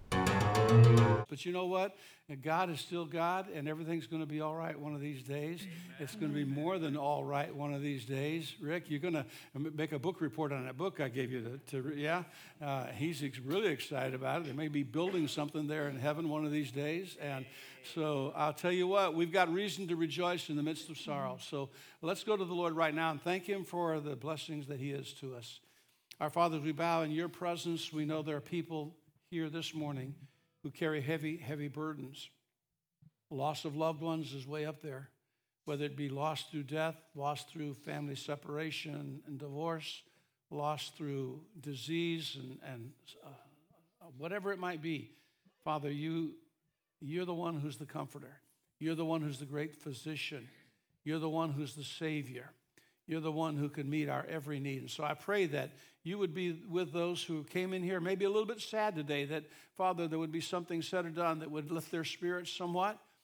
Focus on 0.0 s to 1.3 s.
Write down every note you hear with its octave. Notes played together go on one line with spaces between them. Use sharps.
F#2
G2
G#2
A2
A#2
A#2
G#2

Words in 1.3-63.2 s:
But you know what? God is still God, and everything's going to be all right one of these days. Amen. It's going to be more than all right one of these days. Rick, you're going to make a book report on that book I gave you to, to yeah? Uh, he's ex- really excited about it. They may be building something there in heaven one of these days. And so I'll tell you what, we've got reason to rejoice in the midst of sorrow. So let's go to the Lord right now and thank Him for the blessings that He is to us. Our Father, we bow in your presence. We know there are people here this morning who carry heavy, heavy burdens. Loss of loved ones is way up there, whether it be lost through death, lost through family separation and divorce, lost through disease, and, and uh, whatever it might be. Father, you, you're the one who's the comforter. You're the one who's the great physician. You're the one who's the Savior. You're the one who can meet our every need. And so I pray that you would be with those who came in here, maybe a little bit sad today, that, Father, there would be something said or done that would lift their spirits somewhat,